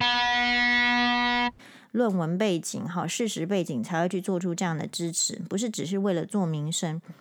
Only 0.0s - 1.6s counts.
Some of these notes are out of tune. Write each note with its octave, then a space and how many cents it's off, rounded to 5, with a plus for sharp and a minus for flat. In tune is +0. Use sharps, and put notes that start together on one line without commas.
B3 -30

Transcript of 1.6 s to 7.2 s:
论文背景、好事实背景，才会去做出这样的支持，不是只是为了做名声。